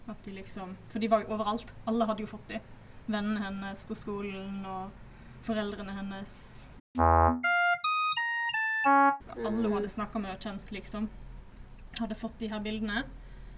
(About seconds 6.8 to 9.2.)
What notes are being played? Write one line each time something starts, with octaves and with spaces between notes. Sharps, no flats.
E2
F5
D#6
A#5
A5
C#4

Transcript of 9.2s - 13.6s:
Alle hun Mm. hadde snakka med og kjent, liksom, hadde fått de her bildene.